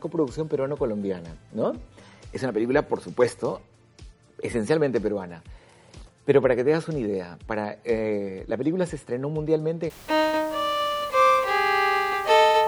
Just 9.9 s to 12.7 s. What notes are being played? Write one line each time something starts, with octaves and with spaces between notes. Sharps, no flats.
D#4
D5
C5 D6
G4 G#4
A4 D#5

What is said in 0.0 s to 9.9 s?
coproducción peruano-colombiana, ¿no? Es una película, por supuesto, esencialmente peruana. Pero para que te hagas una idea, para, eh, la película se estrenó mundialmente en